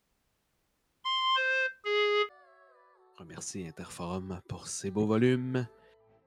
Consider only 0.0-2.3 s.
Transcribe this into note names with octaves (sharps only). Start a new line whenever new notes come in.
C6
C5
G#4